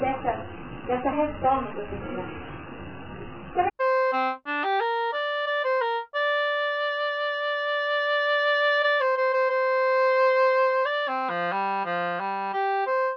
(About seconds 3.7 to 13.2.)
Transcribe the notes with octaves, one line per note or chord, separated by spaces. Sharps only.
C5
C4
D4
G4
A#4
D5
D5
C5
A#4
D5
D5
C5
C5
C5
C5
D5
C4
F3
G3
F3
G3
G4
C5